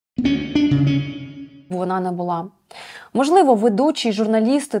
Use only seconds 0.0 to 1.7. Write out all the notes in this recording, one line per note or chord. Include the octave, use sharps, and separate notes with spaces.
B3
D2 C#4
D4
C#3
C#4